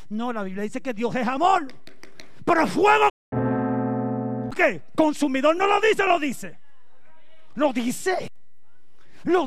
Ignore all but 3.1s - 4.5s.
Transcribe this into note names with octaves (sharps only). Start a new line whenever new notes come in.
B2 A3 C4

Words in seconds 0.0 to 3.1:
No, la Biblia dice que Dios es amor. Pero fuego